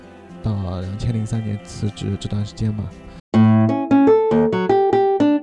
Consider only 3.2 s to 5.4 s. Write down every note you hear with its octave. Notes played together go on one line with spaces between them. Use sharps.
A2
C#4
C#4
A4
D#2
F#3
G4
G4
D4